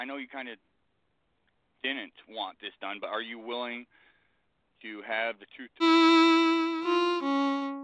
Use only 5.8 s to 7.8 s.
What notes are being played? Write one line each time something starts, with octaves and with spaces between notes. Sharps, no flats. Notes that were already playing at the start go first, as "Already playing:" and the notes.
Already playing: E4
F4
C#4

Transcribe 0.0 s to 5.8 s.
I know you kind of didn't want this done, but are you willing to have the tooth